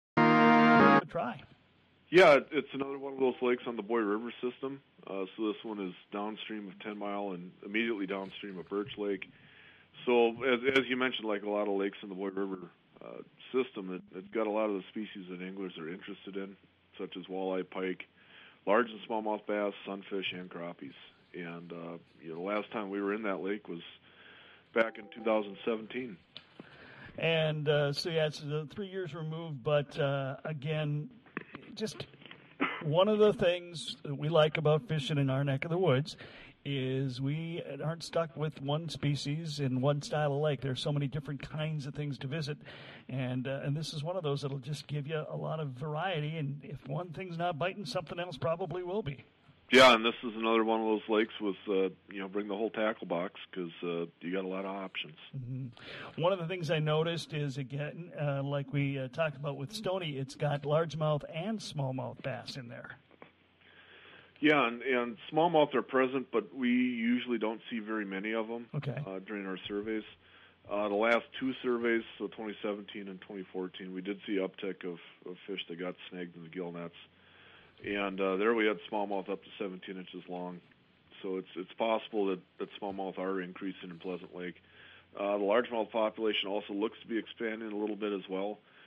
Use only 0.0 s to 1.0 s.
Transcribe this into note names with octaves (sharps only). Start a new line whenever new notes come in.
D#3 A#3 F4
D#3 G#3 C#4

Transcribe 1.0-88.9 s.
a try. Yeah, it's another one of those lakes on the Boy River system. Uh, so this one is downstream of Ten Mile and immediately downstream of Birch Lake. So as, as you mentioned, like a lot of lakes in the Boy River uh, system, it, it's got a lot of the species that anglers are interested in, such as walleye, pike, large and smallmouth bass, sunfish, and crappies. And uh, you know, the last time we were in that lake was back in 2017. And uh, so yeah, it's three years removed, but uh, again, just one of the things that we like about fishing in our neck of the woods is we aren't stuck with one species in one style of lake. There's so many different kinds of things to visit, and uh, and this is one of those that'll just give you a lot of variety. And if one thing's not biting, something else probably will be. Yeah, and this is another one of those lakes with uh, you know bring the whole tackle box because uh, you got a lot of options. Mm-hmm. One of the things I noticed is again, uh, like we uh, talked about with Stony, it's got largemouth and smallmouth bass in there. Yeah, and, and smallmouth are present, but we usually don't see very many of them Okay. uh, during our surveys. Uh, the last two surveys, so 2017 and 2014, we did see uptick of, of fish that got snagged in the gill nets, and uh, there we had smallmouth up to 17 inches long. So it's it's possible that, that smallmouth are increasing in Pleasant Lake. Uh, the largemouth population also looks to be expanding a little bit as well,